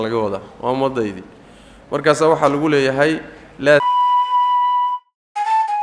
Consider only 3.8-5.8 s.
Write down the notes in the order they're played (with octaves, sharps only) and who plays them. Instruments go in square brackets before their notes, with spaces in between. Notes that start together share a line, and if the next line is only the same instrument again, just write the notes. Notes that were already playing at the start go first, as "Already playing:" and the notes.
Already playing: [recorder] B5
G#5
A5
G#5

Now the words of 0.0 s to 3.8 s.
laga wadaa waa ummaddaydii markaasaa waxaa lagu leeyahay laa